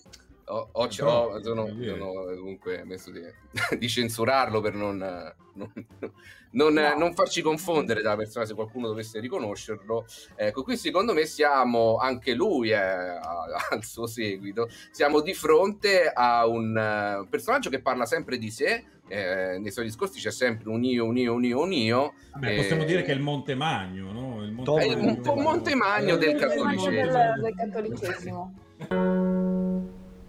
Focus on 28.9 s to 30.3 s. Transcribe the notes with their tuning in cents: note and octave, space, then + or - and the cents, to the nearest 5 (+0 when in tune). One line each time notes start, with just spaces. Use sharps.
F#3 +0 A#4 -35